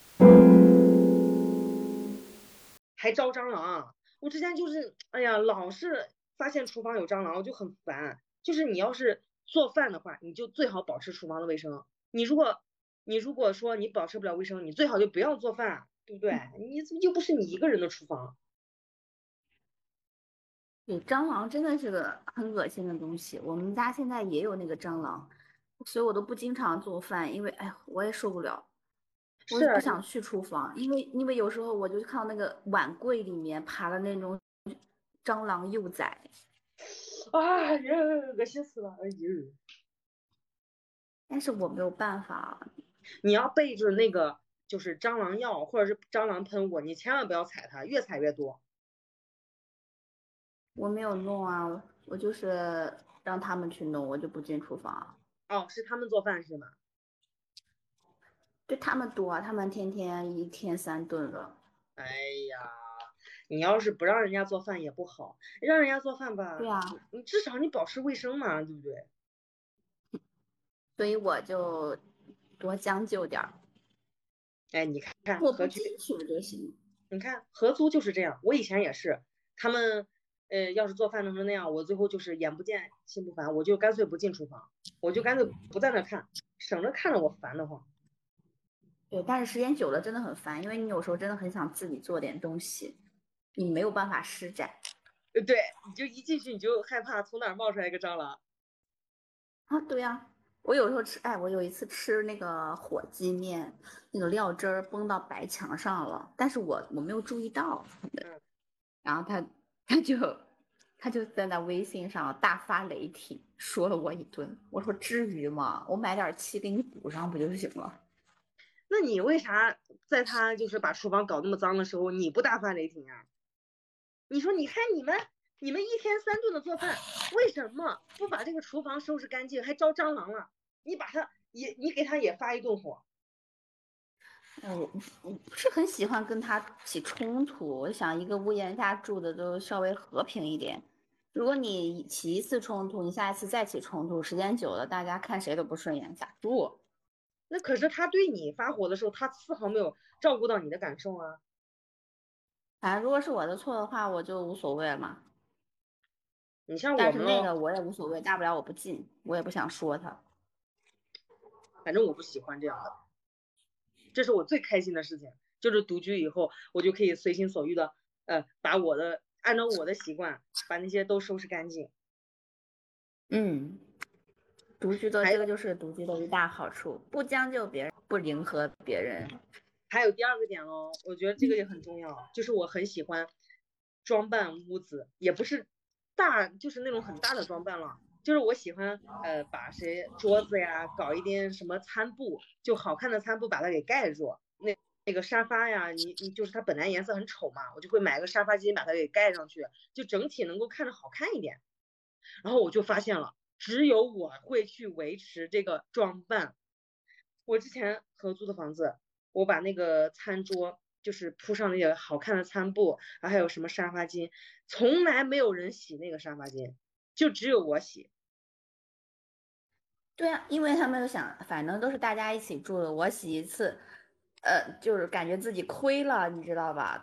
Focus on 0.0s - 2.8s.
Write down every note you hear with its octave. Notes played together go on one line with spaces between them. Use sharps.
F#3 G#3 A3 C4 F4 B4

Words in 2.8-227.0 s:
还招蟑螂。我之前就是，哎呀，老是发现厨房有蟑螂，我就很烦。就是你要是做饭的话，你就最好保持厨房的卫生。你如果你如果说你保持不了卫生，你最好就不要做饭，对不对？你又不是你一个人的厨房。对，蟑螂真的是个很恶心的东西。我们家现在也有那个蟑螂，所以我都不经常做饭，因为哎，我也受不了。我是啊不想去厨房，因为因为有时候我就看到那个碗柜里面爬的那种蟑螂幼崽，啊呀，恶心死了！哎呦，但是我没有办法。你要备着那个就是蟑螂药或者是蟑螂喷雾，你千万不要踩它，越踩越多。我没有弄啊，我就是让他们去弄，我就不进厨房啊。哦，是他们做饭是吗？对他们多啊，他们天天一天三顿了。哎呀，你要是不让人家做饭也不好，让人家做饭吧，对啊，你至少你保持卫生嘛，对不对？所以我就多将就点儿，哎，你看我不合居，进去就行。你看合租就是这样，我以前也是，他们呃要是做饭弄成那样，我最后就是眼不见心不烦，我就干脆不进厨房，我我就干脆不在那看，省着看着我烦得慌。对，但是时间久了真的很烦，因为你有时候真的很想自己做点东西，你没有办法施展。呃，对，你就一进去你就害怕从哪儿冒出来一个蟑螂。啊，对呀，我有时候吃，哎，我有一次吃那个火鸡面，那个料汁儿崩到白墙上了，但是我我没有注意到，嗯，然后他他就他就在那微信上大发雷霆，说了我一顿。我说至于吗？我买点漆给你补上不就行了？那你为啥在他就是把厨房搞那么脏的时候，你不大发雷霆啊？你说，你看你们，你们一天三顿的做饭，为什么不把这个厨房收拾干净，还招蟑螂了？你把他也，你给他也发一顿火。我我不是很喜欢跟他起冲突，我想一个屋檐下住的都稍微和平一点。如果你起一次冲突，你下一次再起冲突，时间久了，大家看谁都不顺眼，咋住？那可是他对你发火的时候，他丝毫没有照顾到你的感受啊。反正如果是我的错的话，我就无所谓了嘛。你像我但是那个我也无所谓，大不了我不进，我也不想说他。反正我不喜欢这样的，这是我最开心的事情，就是独居以后，我就可以随心所欲的，呃，把我的按照我的习惯，把那些都收拾干净。嗯。独居的这个就是独居的一大好处，不将就别人，不迎合别人。还有第二个点喽，我觉得这个也很重要，就是我很喜欢装扮屋子，也不是大，就是那种很大的装扮了，就是我喜欢呃把谁桌子呀搞一点什么餐布，就好看的餐布把它给盖住。那那个沙发呀，你你就是它本来颜色很丑嘛，我就会买个沙发巾把它给盖上去，就整体能够看着好看一点。然后我就发现了。只有我会去维持这个装扮。我之前合租的房子，我把那个餐桌就是铺上那些好看的餐布，还有什么沙发巾，从来没有人洗那个沙发巾，就只有我洗。对啊，因为他们想，反正都是大家一起住的，我洗一次，呃，就是感觉自己亏了，你知道吧？